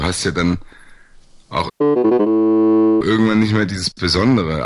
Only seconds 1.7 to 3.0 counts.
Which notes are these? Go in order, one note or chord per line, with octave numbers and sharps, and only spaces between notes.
D3
B2
A2
B2
G#2
A2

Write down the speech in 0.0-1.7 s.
hast ja dann auch